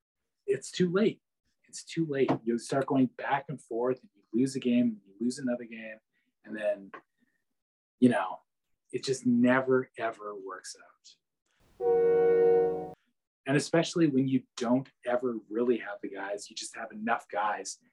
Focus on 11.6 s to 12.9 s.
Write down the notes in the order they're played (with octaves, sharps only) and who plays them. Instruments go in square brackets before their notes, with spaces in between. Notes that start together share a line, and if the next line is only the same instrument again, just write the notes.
[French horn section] F2 D#3 F#3 F#4 A#4